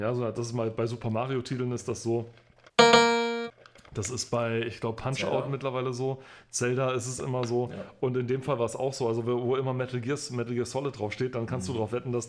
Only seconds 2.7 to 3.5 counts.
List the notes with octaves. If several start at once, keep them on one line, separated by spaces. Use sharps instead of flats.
A#3
A#3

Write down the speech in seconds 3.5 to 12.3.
Das ist bei, ich glaube, Punch Zelda. Out mittlerweile so. Zelda ist es immer so. Ja. Und in dem Fall war es auch so. Also, wo immer Metal Gear, Metal Gear Solid draufsteht, dann kannst du darauf wetten, dass